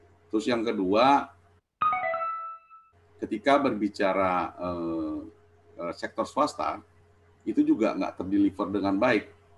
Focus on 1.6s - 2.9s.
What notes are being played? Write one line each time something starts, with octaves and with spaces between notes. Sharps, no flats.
D#6
F#5
E5
E6